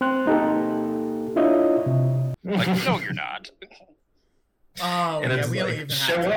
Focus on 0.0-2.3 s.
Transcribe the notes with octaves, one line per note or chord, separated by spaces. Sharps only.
C4 C6 F#6
A#3 D#4 G4 A4
D4 E4 F4 C#5 D#5 E5
C3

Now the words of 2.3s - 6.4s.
Like, no, you're not. Oh And yeah, it's we don't even show have to.